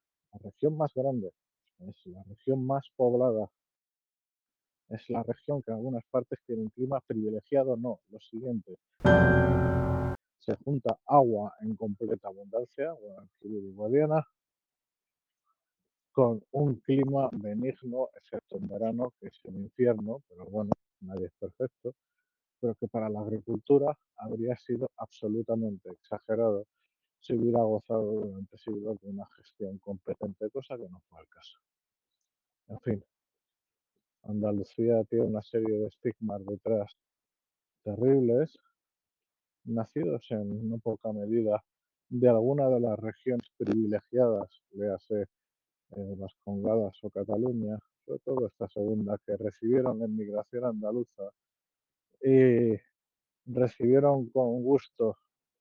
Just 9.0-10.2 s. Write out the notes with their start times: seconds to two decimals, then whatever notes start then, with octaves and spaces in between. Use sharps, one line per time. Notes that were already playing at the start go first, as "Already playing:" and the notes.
9.05 F1 B1 F#2 F#3 D5 G6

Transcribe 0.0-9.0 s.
la región más grande, es la región más poblada, es la región que en algunas partes tiene un clima privilegiado, no, lo siguiente,